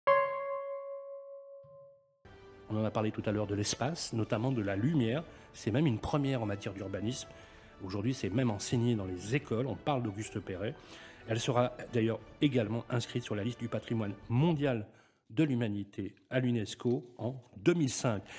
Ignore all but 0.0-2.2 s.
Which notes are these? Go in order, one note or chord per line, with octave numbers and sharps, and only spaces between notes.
C#5 C6